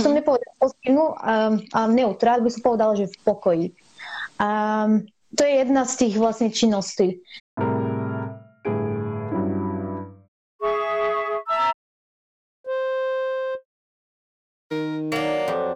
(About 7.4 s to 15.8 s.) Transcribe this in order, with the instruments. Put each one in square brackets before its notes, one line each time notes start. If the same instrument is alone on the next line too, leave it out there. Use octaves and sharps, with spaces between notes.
[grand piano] A2 C3 G3 G#4 A#4
G1 A2 G4 G#4 D7
G2 F#3 G3 C#4 E4
[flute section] G#4 E5 C#6
E5 A5 A#5 E6
[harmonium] C5
[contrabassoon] D#3 [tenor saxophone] A#4
[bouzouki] F#3 D4 [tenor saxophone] A#3
[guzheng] F2 G4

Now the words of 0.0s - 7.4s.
Som nepovedala pozitívnu, um, a neutrál, by som povedala, že v pokoji. Um, to je jedna z tých vlastne činností.